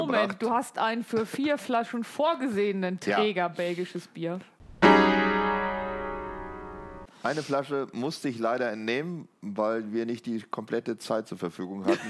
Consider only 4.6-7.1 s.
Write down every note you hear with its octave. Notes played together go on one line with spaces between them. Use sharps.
F#3 G3 C#4 D#4 G#4